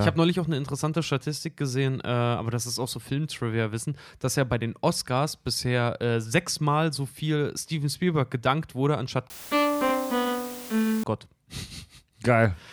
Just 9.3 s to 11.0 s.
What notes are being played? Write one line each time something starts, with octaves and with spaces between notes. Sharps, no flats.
D4
C4
B3
A3